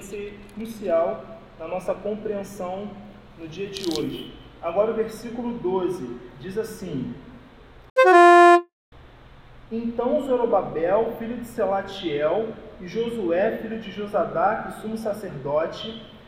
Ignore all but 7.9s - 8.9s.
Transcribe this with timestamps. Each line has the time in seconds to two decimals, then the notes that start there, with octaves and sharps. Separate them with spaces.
7.98 C5
8.05 F#4
8.12 F4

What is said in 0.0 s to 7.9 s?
ser crucial na nossa compreensão no dia de hoje. Agora o versículo 12 diz assim: